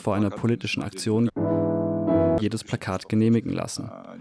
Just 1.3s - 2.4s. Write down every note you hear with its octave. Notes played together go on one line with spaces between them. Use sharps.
G#2 E3 G#3 B3 D4
E4
D4
F#2 E3 B3 E4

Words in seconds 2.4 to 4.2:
jedes Plakat genehmigen lassen.